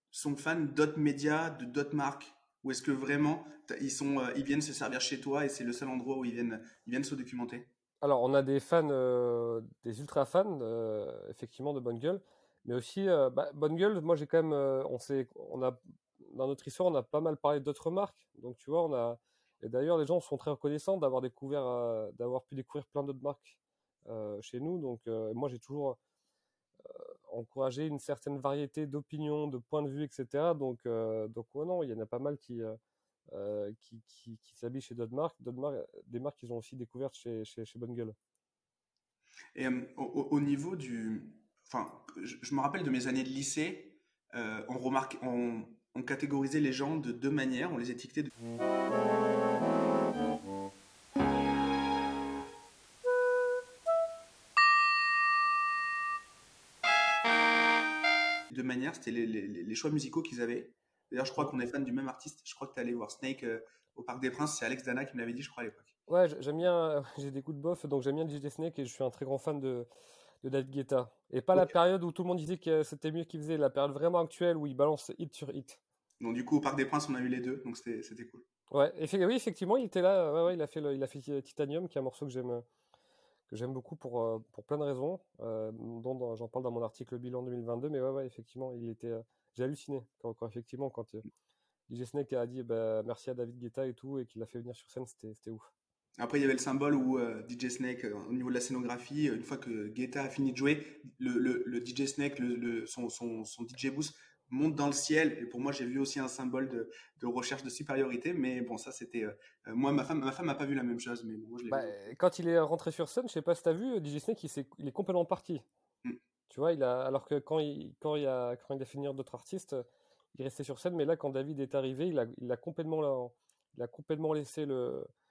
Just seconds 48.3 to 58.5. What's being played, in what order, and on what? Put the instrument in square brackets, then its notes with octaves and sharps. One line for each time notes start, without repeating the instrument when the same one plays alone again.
[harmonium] A#2
G3 C4 E4 F#4 D#5 F#5
B2 G#3 A3 C4 A4 C#5
E3 F#3 G#3 A3 B3 C4
D#2 D3 B3 G5
G2
[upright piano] C#2 B3 [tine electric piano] C#4 [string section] A#4 G#5
[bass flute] B4
E5
[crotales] D6 A#6
[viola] E5 G#5 [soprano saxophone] F5
[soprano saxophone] A#3 [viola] D#4 G5
[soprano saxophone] F5